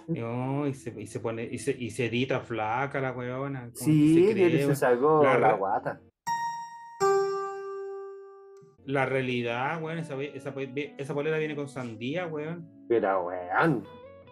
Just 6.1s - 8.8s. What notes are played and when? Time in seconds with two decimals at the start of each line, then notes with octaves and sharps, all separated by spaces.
6.27 A#5
7.01 G4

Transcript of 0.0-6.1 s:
No, y se, y se pone, y se, y se edita flaca la weona. ¿cómo Sí, se cree, se sacó La guata.